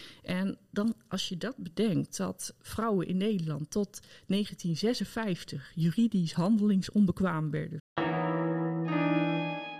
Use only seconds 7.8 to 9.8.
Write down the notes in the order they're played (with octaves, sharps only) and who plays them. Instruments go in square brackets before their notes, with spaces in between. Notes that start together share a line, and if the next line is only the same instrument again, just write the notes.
[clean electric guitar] E3 [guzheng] F#3 A#3 B3 [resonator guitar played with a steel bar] D#4 E4
[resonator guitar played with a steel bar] D4 D#4 [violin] G#5